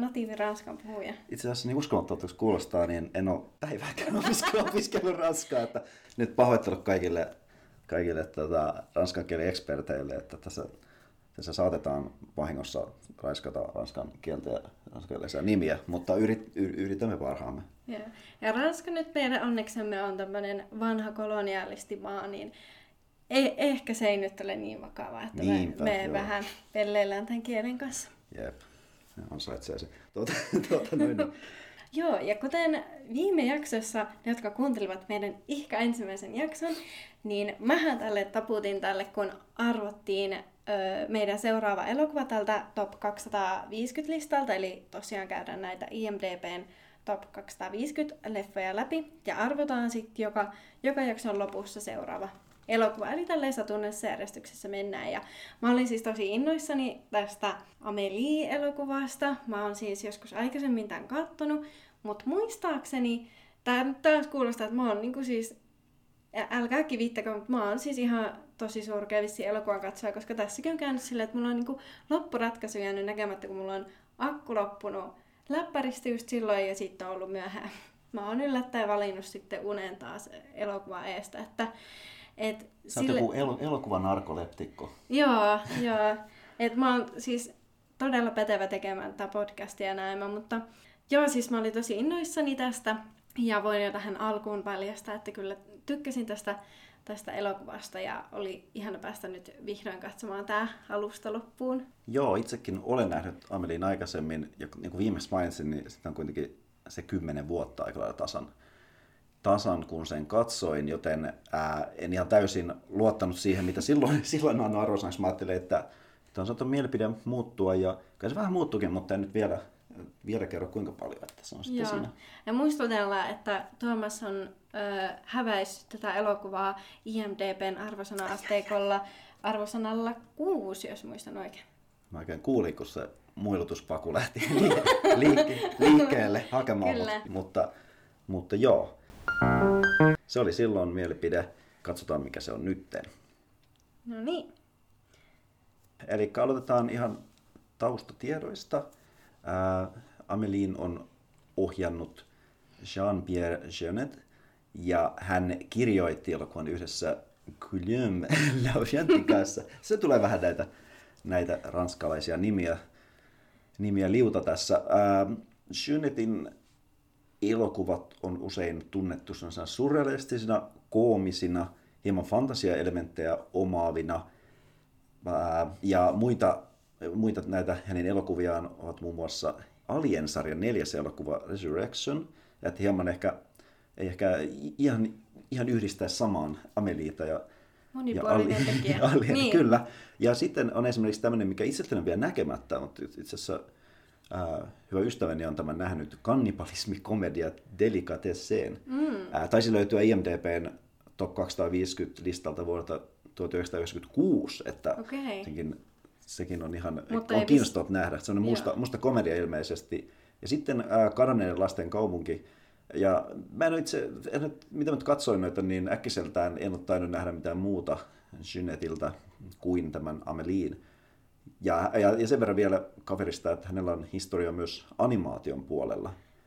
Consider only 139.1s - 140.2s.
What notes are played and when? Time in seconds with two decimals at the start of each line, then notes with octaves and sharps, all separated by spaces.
139.28 F6
139.41 B1
139.61 G3
139.83 G6
140.00 D#3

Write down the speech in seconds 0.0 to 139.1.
natiivi ranskan puhuja? Itse asiassa niin uskomattomalta kuulostaa, niin en ole päivääkään opiskellut, opiskellut ranskaa, että nyt pahoittelut kaikille, kaikille tota, ranskan kielen eksperteille, että tässä tässä saatetaan vahingossa raiskata ranskan kieltä ja ranskalaisia nimiä, mutta yrit, yritämme parhaamme. Ja, ja Ranska nyt meidän onneksemme on tämmöinen vanha kolonialisti maa, niin ei, ehkä se ei nyt ole niin vakavaa, että Niinpä, me, me vähän pelleillään tämän kielen kanssa. Jep, ansaitsee se. Tuota, tuota, noin, niin. Joo, ja kuten viime jaksossa, ne jotka kuuntelivat meidän ehkä ensimmäisen jakson, niin mähän tälle taputin tälle, kun arvottiin ö, meidän seuraava elokuva tältä Top 250-listalta, eli tosiaan käydään näitä IMDBn Top 250 leffoja läpi, ja arvotaan sitten joka, joka jakson lopussa seuraava elokuva. Eli tälleen satunnessa järjestyksessä mennään. Ja mä olin siis tosi innoissani tästä Amelie-elokuvasta. Mä oon siis joskus aikaisemmin tämän kattonut, mutta muistaakseni, nyt taas kuulostaa, että mä oon niinku siis älkää kivittäkö, mutta mä oon siis ihan tosi surkea vissi elokuvan katsoja, koska tässäkin on käynyt silleen, että mulla on niinku loppuratkaisu jäänyt näkemättä, kun mulla on akku loppunut läppäristä just silloin ja sitten on ollut myöhään. Mä oon yllättäen valinnut sitten unen taas elokuvan eestä, että et Sä sille... joku el- elokuvan narkoleptikko. Joo, joo. Et mä oon siis todella pätevä tekemään tätä podcastia näin, mutta joo, siis mä olin tosi innoissani tästä. Ja voin jo tähän alkuun paljastaa, että kyllä tykkäsin tästä, tästä elokuvasta ja oli ihana päästä nyt vihdoin katsomaan tämä alusta loppuun. Joo, itsekin olen nähnyt Amelin aikaisemmin, ja niin kuin viimeksi mainitsin, niin sitä on kuitenkin se kymmenen vuotta aika lailla tasan tasan, kun sen katsoin, joten ää, en ihan täysin luottanut siihen, mitä silloin, silloin on arvosanksi. Mä ajattelin, että tämä on saattanut mielipide muuttua, ja kai se vähän muuttukin, mutta en nyt vielä, vielä kerro kuinka paljon, että se on sitten Joo. siinä. Ja muistutellaan, että Tuomas on ö, häväis tätä elokuvaa IMDBn arvosana-asteikolla arvosanalla 6, jos muistan oikein. Mä oikein kuulin, kun se muilutuspaku lähti liike- liikkeelle hakemaan, mutta, mutta, mutta joo,